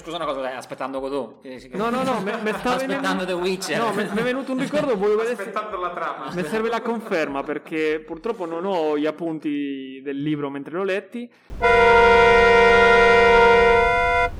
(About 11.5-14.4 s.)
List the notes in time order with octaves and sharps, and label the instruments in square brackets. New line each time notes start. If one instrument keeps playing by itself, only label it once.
[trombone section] G3 A#4 [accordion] B4 F5